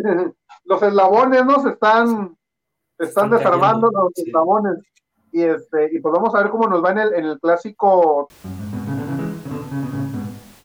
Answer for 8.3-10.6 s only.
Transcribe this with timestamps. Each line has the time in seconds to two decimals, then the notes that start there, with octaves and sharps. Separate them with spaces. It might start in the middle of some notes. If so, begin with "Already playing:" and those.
8.44 F#2
8.59 G#2
8.73 G#2 B2
8.87 A2 C#3
8.97 B2 D3
9.08 C#3 E3
9.19 E3 G#3
9.45 C#3
9.51 B2 D3
9.71 C#3
9.83 B2
9.93 A2 C#3
10.13 G#2 B2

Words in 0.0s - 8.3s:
los eslabones, ¿no? Se están, se están Están desarmando cayendo, los sí. eslabones. Y este, y pues vamos a ver cómo nos va en el, en el clásico